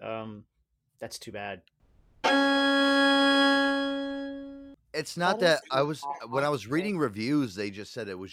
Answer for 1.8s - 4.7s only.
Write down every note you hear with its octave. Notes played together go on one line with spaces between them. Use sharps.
C#4 G#5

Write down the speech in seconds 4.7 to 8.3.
it's not that I was when I was reading reviews, they just said it was